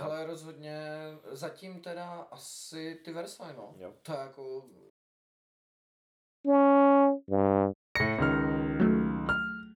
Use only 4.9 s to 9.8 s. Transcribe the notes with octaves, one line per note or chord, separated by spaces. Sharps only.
C#4
G2
A2 A#6 C#7
C#2 D#3 F6
F#3 A3
F6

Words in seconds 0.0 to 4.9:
hele, rozhodně zatím teda asi ty Versailles, no. Jo. To jako,